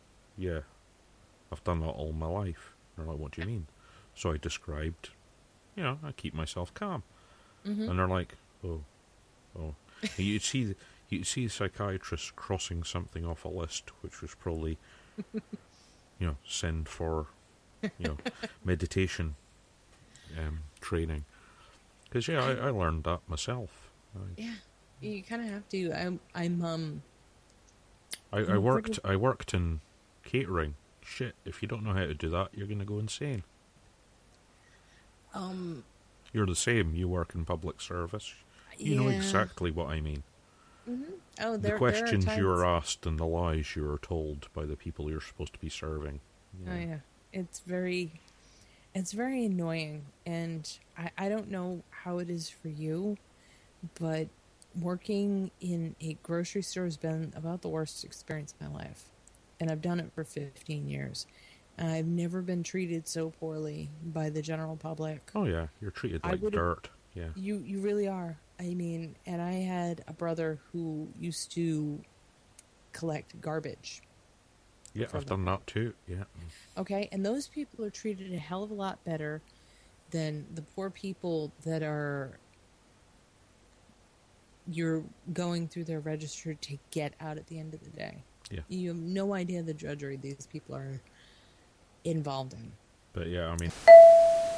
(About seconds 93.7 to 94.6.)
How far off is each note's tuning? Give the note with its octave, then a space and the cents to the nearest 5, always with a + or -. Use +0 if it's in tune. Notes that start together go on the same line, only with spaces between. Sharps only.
E5 +20